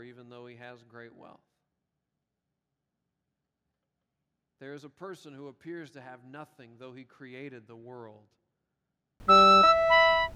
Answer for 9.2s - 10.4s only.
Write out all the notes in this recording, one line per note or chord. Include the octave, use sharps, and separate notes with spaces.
G3 E6
E5
B5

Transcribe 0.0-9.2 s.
even though he has great wealth. There is a person who appears to have nothing though he created the world